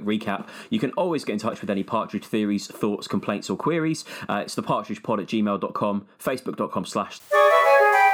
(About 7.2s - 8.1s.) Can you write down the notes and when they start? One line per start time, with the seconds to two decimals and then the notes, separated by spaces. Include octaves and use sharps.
7.32 G#4 D5 C#6 D#6
7.50 B4 E5 C#6
7.66 C#5 G#5
7.79 G#4
7.93 G5 B5